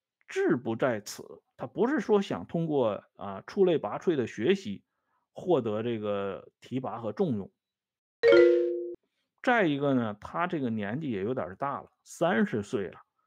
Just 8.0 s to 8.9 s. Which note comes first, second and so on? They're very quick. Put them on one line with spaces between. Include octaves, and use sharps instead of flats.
A#4 C#5 F4 B4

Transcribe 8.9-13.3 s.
再一个呢，他这个年纪也有点大了，三十岁了，